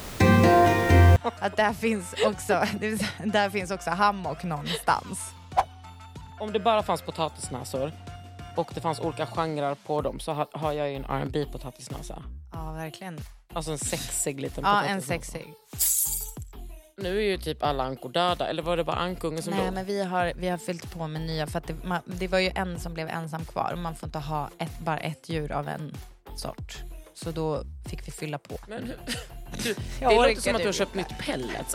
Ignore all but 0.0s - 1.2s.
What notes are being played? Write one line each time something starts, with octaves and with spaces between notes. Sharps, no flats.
G2 F3 A#3 G4 C5
F4 A#4
F4 A#4
F2 F3 C4 G4 C5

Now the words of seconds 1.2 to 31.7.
Eh, att där finns, också, där finns också hammock någonstans. Om det bara fanns potatisnäsor och det fanns olika genrer på dem så har, har jag ju en R&B potatisnäsa. Ja, verkligen. Alltså en sexig liten Ja, potatisnäsa. en sexig. Nu är ju typ alla ankor döda, eller var det bara ankungen som Nej, dog? men vi har, vi har fyllt på med nya. För att det, man, det var ju en som blev ensam kvar. och Man får inte ha ett, bara ett djur av en sort. Så då fick vi fylla på. Men du, det låter som att du har typ köpt nytt pellets.